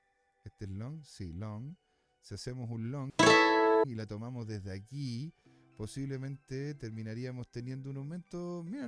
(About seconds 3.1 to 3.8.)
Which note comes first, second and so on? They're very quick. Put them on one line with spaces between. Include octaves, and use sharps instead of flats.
E4 C#5 A4 E5